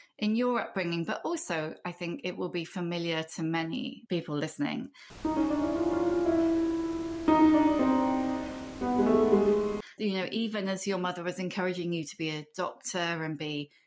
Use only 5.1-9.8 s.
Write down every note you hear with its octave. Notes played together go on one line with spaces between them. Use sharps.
D#4
C#4
D4
E4
F4
F4
F4
E4
D#4
D4
C4
B3
G#3
A3
G#3